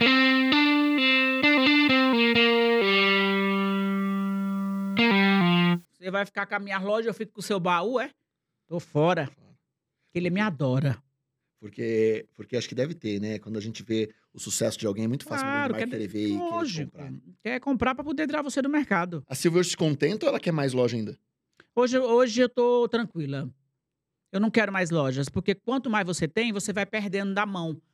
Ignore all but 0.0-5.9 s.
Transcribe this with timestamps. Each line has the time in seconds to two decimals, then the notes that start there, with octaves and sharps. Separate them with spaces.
0.01 A#3
0.06 C4
0.52 D4
0.98 C4
1.43 D4
1.57 C4
1.66 D4
1.89 C4
2.13 A#3
2.35 A#3
2.81 G3
4.99 A#3
5.11 G3
5.41 F3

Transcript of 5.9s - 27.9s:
Você vai ficar com a minha loja, eu fico com o seu baú, é? Tô fora. Porque ele me adora. Porque, porque acho que deve ter, né? Quando a gente vê o sucesso de alguém, é muito fácil Claro, quer, querer ver e querer lógico. comprar. Quer comprar pra poder tirar você do mercado. A Silvia hoje se contenta ou ela quer mais loja ainda? Hoje, hoje eu tô tranquila. Eu não quero mais lojas, porque quanto mais você tem, você vai perdendo da mão